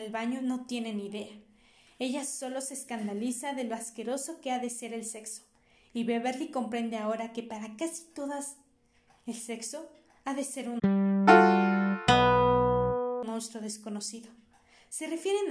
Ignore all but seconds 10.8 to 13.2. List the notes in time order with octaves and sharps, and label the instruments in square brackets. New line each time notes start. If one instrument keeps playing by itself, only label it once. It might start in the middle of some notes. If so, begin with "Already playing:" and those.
[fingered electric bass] G3
[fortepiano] F4 F#4 A4
[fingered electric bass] B1 [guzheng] B3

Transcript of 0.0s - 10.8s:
el baño no tienen idea. Ella solo se escandaliza de lo asqueroso que ha de ser el sexo. Y Beverly comprende ahora que para casi todas el sexo ha de ser un